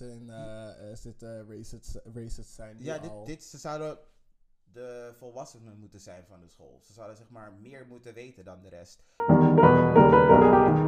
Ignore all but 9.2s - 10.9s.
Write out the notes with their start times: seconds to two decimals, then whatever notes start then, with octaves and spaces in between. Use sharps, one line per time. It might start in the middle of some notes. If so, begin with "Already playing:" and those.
Already playing: A#4
9.28 E1 E2 D#3 G3
9.58 A#4
9.62 E2 B2 G3 B4
9.96 D#2 C#3 G3 A#4
10.13 B4
10.29 B1 B2 G3 A#4
10.42 G#4
10.53 G4
10.67 D#3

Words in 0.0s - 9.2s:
zijn, eh, zitten racist, racist zijn. Ja, dit, dit, ze zouden de volwassenen moeten zijn van de school. Ze zouden zeg maar meer moeten weten dan de rest.